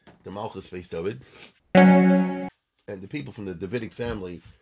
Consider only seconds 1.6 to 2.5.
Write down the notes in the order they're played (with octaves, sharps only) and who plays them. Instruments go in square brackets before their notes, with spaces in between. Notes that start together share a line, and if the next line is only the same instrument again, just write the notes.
[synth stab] F#3 C#4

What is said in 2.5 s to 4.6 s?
and the people from the Davidic family